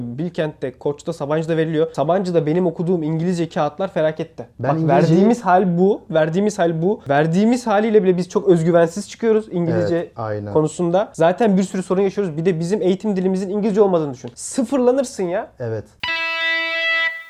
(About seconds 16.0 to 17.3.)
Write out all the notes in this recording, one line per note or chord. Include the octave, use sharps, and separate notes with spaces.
E5 B5